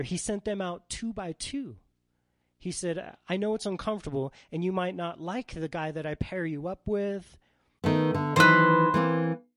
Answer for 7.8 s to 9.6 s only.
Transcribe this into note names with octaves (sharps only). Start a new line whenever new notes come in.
D#3 A3 B3
D3
D#3 E3 F#3 B4 C5
E3 A#3 C4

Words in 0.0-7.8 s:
He sent them out two by two. He said, I know it's uncomfortable and you might not like the guy that I pair you up with,